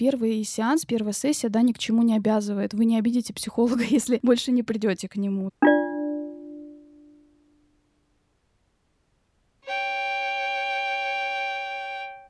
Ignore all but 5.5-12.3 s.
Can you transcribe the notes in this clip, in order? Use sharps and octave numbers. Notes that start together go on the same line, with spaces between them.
D4 F4 D5
C#5 G5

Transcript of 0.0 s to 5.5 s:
Первый сеанс, первая сессия, да, ни к чему чему не обязывает. Вы не обидите психолога, если больше не придете к нему.